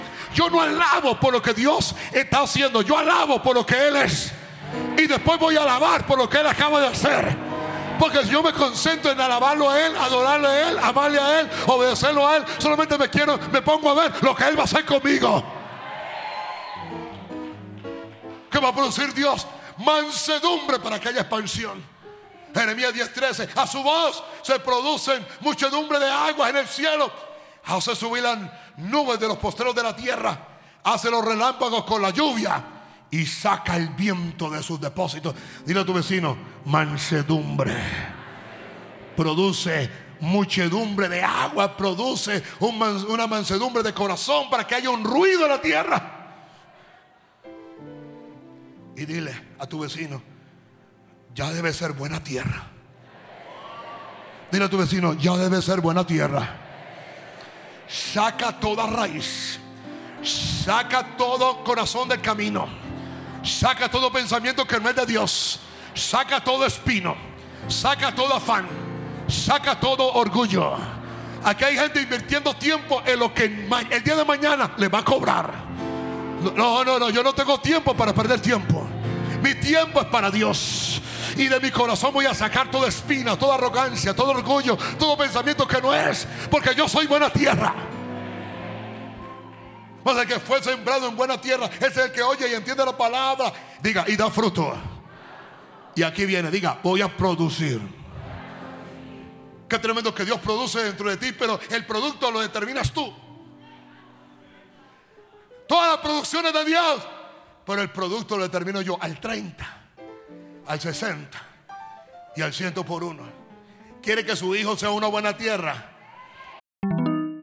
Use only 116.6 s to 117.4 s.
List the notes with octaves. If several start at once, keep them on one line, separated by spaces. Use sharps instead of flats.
G3
E3
B3
D#4